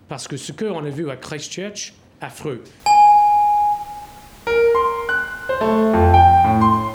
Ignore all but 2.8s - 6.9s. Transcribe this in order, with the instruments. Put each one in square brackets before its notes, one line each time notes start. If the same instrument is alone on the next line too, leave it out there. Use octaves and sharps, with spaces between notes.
[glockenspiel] G#5
[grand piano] A#4
C6
F#6
C5
A3
F2
G5
A2
C6